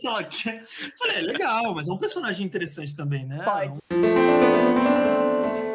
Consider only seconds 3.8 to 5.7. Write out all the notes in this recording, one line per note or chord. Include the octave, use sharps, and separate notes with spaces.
F3
A3
C4
D4
B3
A3
C4
D4
C4
A3
A3